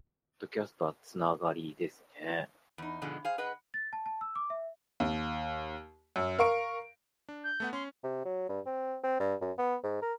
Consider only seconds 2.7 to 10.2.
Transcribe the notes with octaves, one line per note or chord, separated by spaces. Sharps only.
E2 D#4
G#2 B2 D3 F3 G#3
G#4 C5 F5
G#4 B4 D#5 F#5
A6
A5
A5
E6
D6
E5
D#2
F#2
A#4 F5 C#6 D7
D4
G6
A3 B3 F#5
C#4 C6
C3
F#3
G2
C4
C4
G2
F#2
B3
G#2
A#4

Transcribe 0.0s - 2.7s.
ドキャストはつながりですね。